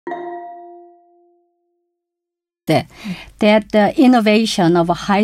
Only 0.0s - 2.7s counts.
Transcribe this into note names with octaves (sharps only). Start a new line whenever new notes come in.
F4 F5